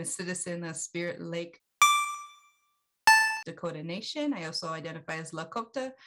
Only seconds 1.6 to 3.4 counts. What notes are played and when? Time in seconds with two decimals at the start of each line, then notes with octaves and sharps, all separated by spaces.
1.82 D6
3.07 A5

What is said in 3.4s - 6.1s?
Dakota Nation. I also identify as Lakota